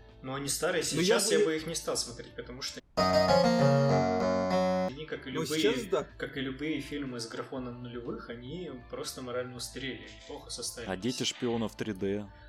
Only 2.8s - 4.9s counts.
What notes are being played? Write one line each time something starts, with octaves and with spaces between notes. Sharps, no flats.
F#2 D#4
D#4
F3 C#4
A#3
C#3
F#2
F#2
F#3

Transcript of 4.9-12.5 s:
они, как и Ну, любые, сейчас да. как и любые фильмы с графоном нулевых, они просто морально устарели, они плохо составились. А дети шпионов 3D.